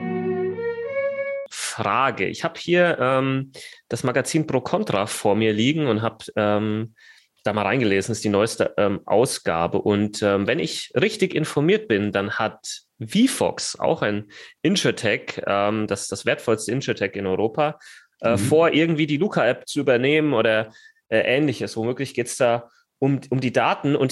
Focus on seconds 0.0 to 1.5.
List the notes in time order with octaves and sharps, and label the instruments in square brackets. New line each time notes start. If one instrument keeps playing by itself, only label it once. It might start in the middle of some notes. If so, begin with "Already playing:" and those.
Already playing: [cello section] G#2 F3 A#3 F#4
A#4
C#5